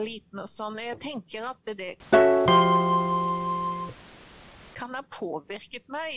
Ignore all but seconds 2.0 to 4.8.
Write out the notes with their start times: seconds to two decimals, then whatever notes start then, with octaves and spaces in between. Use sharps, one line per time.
2.13 C#4 F#4 A4 C#5 E5
2.48 F3 G4 C6